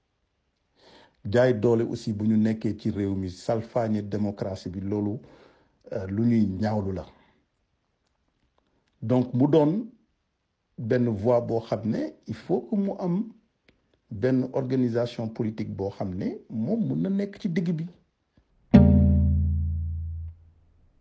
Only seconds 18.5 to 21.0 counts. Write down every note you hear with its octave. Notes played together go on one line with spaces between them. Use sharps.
E2 C#3 G3 A#3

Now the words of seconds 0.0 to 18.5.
Jaay doole aussi bu ñu nekkee ci réew mi salfaañe démocratie bi loolu lu ñuy ñaawlu la. Donc mu doon benn voie boo xam ne il faut que mu am benn organisation politique boo xam ne moom mun na nekk ci digg bi.